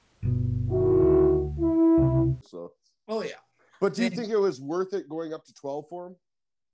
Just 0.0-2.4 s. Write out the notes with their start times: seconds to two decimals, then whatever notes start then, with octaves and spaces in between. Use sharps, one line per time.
0.23 G1 B2
0.69 D#3 E4 F#4
1.02 D2
1.58 E4
1.97 C#2 C3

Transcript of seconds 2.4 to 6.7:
So, Oh yeah. but do you think it was worth it going up to twelve for him?